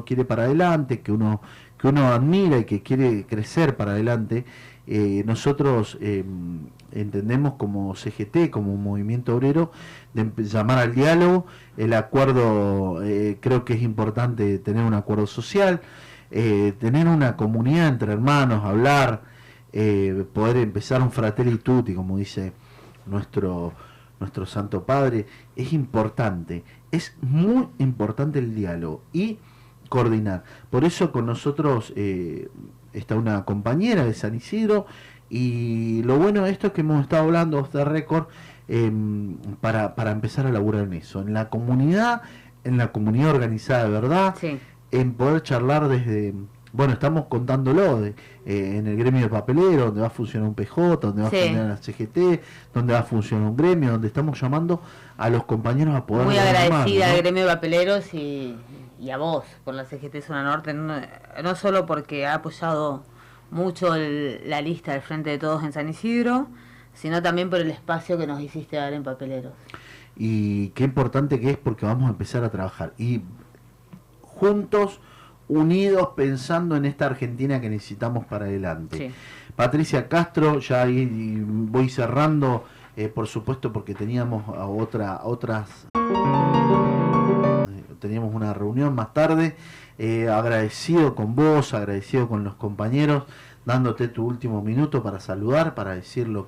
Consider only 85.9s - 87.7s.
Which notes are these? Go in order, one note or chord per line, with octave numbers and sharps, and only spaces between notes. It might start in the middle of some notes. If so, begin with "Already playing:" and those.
A#3 C#6
G3 A#5
C#3
A5
E3
A#3 A#5
G3 C#6
C#3
E3
A#3 C#6
G3
C#3 D5